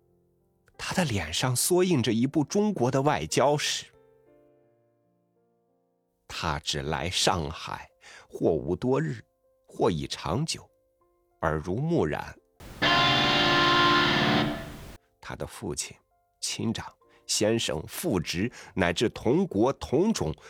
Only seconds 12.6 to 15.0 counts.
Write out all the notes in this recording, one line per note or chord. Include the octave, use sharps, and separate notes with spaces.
D2 F4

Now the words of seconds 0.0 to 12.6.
他的脸上缩印着一部中国的外交史。他只来上海，或无多日，或已长久，耳濡目染。